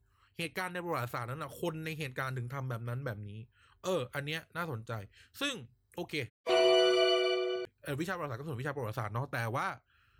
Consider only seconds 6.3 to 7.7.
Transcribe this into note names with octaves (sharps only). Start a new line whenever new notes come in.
F#4 B4 E5 D6 F#6